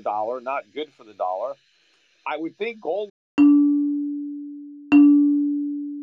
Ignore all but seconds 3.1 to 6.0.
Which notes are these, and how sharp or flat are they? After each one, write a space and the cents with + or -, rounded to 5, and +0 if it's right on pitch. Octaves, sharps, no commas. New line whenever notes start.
D4 -25
D4 -25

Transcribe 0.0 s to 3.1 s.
dollar, not good for the dollar. I would think gold